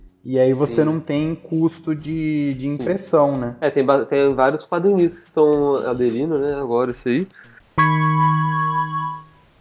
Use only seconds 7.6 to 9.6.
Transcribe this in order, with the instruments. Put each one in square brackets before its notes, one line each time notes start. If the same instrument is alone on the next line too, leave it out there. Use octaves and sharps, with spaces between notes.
[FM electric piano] D#3 B5 C#6 G#6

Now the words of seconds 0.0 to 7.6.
E aí você Sim. não tem custo de, de impressão, Sim. né? É, tem, tem vários quadrinistas que estão aderindo, né, agora isso aí.